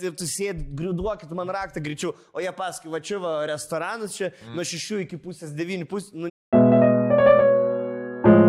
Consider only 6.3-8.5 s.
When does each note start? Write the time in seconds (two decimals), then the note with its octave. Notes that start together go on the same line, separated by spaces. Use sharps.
6.53 B2 G#3 B3 E5
6.72 E5
6.82 D#5
7.10 D5
7.18 C#5
7.26 D5
7.39 C#5
8.24 A2 F3 G#3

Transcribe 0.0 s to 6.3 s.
ir tu sėdi, griuduokit man raktą greičiau, o jie paskui, va čia va restoranas, čia mm. nuo šešių iki pusės devynių, pusės, nu